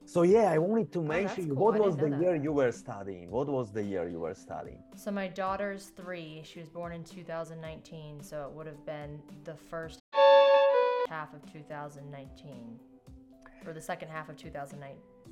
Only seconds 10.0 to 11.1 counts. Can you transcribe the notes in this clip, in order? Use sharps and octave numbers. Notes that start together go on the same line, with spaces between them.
C#5 A5
B4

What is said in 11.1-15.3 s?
half of 2019 or the second half of 2019